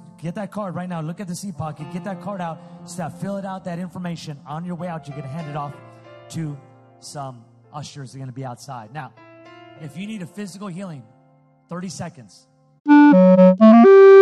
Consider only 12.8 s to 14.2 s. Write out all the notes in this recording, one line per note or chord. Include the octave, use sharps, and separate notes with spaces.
D4
F#3
F#3
A3
A#3
G4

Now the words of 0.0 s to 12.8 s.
get that card right now. Look at the seat pocket. Get that card out. Stop, fill it out, that information. On your way out, you're to hand it off to some ushers. They're to be outside. Now, if you need a physical healing, 30 seconds.